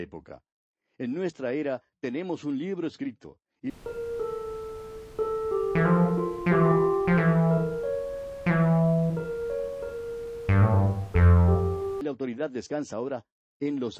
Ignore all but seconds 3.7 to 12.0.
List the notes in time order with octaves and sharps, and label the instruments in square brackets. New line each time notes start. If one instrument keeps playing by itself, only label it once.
[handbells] A#4
A4
A4
G4
[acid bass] E3 [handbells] A4
[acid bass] F3 [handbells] A#4
[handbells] F4
[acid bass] F3
[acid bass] E3 [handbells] G4
[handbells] F4
G4
[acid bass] F3
[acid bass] E3 [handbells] A4
[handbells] A#4
C#5
[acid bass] F3
E3
[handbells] A#4
C#5
A#4
[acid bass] G2
A2
G2
[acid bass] F2 [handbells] A4
[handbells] G4
G4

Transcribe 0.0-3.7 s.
época. En nuestra era tenemos un libro escrito, y